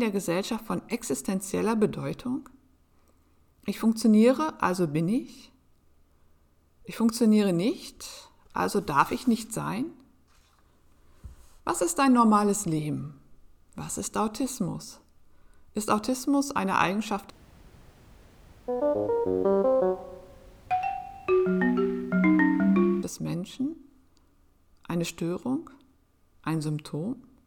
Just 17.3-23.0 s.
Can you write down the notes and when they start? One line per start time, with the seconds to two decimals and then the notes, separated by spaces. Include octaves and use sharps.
18.68 B3
18.82 D4
18.95 G#2
19.09 A#4
19.26 F#2
19.45 G3
19.64 C4
19.82 F#3
20.71 F#5
20.83 G5
21.28 F#4
21.46 F#3
21.61 B3
21.77 G4
22.12 F#3
22.24 D#4
22.39 C#4
22.60 G3
22.76 F4